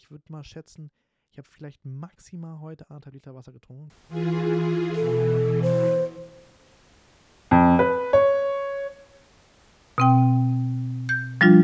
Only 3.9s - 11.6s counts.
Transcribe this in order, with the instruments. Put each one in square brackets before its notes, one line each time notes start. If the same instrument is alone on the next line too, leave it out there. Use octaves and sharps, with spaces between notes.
[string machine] E3 F4 G#4
[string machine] B2 E3 [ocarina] A4
[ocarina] C5
[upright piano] F2
B4
C#5
[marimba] B2 C4 G5
G6
F3 G3 D4 F4